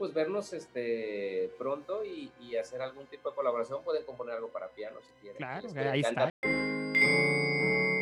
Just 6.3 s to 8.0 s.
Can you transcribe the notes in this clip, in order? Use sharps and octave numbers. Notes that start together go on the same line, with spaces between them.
D#3 G#3 C4 C7
C7
D3 F3 G#3 C#4 C#7
D#3 F#3 A3 C#4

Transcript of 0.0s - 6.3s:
pues vernos este pronto y, hacer algún tipo de colaboración. Pueden componer algo para piano si quieren. Claro, ahí está.